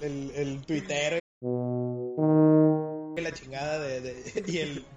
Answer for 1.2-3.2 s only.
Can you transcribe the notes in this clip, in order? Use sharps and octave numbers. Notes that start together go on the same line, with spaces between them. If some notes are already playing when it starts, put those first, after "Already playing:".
B2
D#3